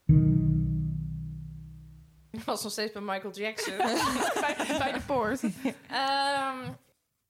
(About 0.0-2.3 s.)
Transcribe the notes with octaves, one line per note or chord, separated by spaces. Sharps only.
B1 D#3